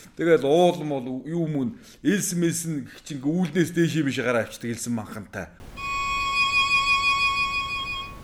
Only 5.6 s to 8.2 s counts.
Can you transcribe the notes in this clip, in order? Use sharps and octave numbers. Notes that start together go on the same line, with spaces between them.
C#6 D#7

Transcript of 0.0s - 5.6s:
Тэгэл уул мол юу мөн элс мэлсэн чинь үүлнээс дээшээ биш гараа авчдаг элсэн манхантай.